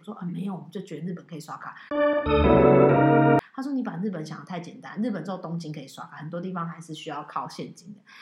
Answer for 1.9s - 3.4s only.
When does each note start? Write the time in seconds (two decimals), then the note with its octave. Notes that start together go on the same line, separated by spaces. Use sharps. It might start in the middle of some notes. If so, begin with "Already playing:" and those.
1.91 D4 D5
2.26 D2 D4 A4 D#6
2.44 C#3 F#3 G3 B3 E4 A4
2.89 C#3 A#3 D#4 A#4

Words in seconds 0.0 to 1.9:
我说啊，没有，我们就觉得日本可以刷卡。